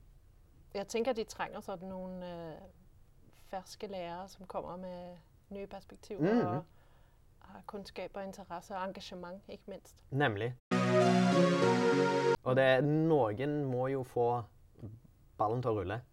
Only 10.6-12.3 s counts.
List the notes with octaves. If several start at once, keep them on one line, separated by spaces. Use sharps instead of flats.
B2 F#3 D#5
B2 F#3 F5
C#3 F3 C#5
B2 F#3 A#4
C#3 F#3